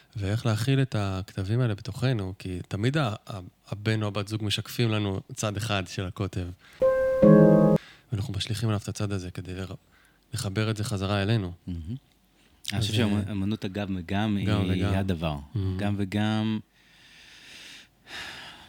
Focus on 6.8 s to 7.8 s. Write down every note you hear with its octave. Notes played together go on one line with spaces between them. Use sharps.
C5
D#3 E3 G#3 D#4 C5 C#5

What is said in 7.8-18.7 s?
ואנחנו משליכים עליו את הצד הזה כדי לחבר את זה חזרה אלינו. Mm-hmm. אני חושב שאמנות הגב וגם היא הדבר. גם וגם...